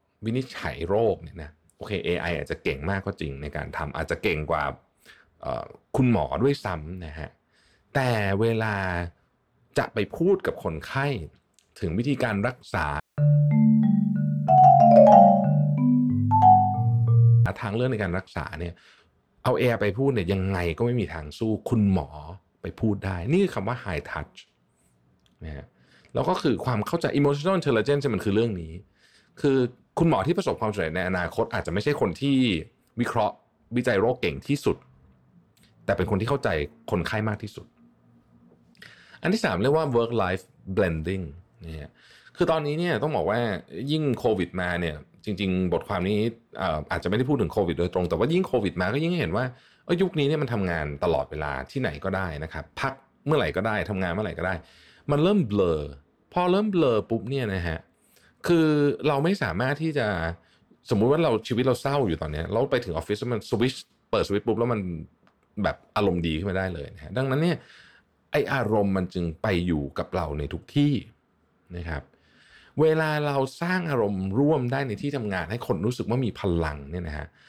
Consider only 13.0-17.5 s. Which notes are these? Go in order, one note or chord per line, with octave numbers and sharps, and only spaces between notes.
D3
A3
G3
D3
C#3 E5 F#5
F#5
F5 G5
A3 D#5 F5
D5
C#5 D#5
G#5
G3 F5 G5
D3
B3
G#2
A5
G3 F#5 G#5
A#2
A#2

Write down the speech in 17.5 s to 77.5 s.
ทางเลือกในการรักษาเนี่ยเอาเอร์ไปพูดเนี่ยยังไงก็ไม่มีทางสู้คุณหมอ ไปพูดได้ นี่คือคำว่า high touch นะฮะ แล้วก็คือความเข้าใจ emotional intelligence มันคือเรื่องนี้ คือคุณหมอที่ประสบความสำเร็จในอนาคต อาจจะไม่ใช่คนที่วิเคราะห์วิจัยโรคเก่งที่สุดแต่เป็นคนที่เข้าใจคนไข้มากที่สุด อันที่สามเรียกว่า work life blending นี่ยคือตอนนี้เนี่ยต้องบอกว่ายิ่งโควิดมาเนี่ยจริง ๆ บทความนี้อาจจะไม่ได้พูดถึงโควิดโดยตรง แต่ว่ายิ่งโควิดมาก็ยิ่งเห็นว่ายุคนี้เนี่ยมันทำงานตลอดเวลาที่ไหนก็ได้นะครับพักเมื่อไหร่ก็ได้ทำงานเมื่อไหร่ก็ได้มันเริ่มเบลอพอเริ่มเบลอปุ๊บเนี่ยนะฮะคือเราไม่สามารถที่จะสมมุติว่าเราชีวิตเราเศร้าอยู่ตอนนี้เราไปถึงออฟฟิศมันสวิชเปิดสวิตปุ๊บแล้วมันแบบอารมณ์ดีขึ้นมาได้เลยนะฮะดังนั้นเนี่ยไออารมณ์มันจึงไปอยู่กับเราในทุกที่นะครับเวลาเราสร้างอารมณ์ร่วมได้ในที่ทำงาน ให้คนรู้สึกว่ามีพลังเนี่ยนะฮะ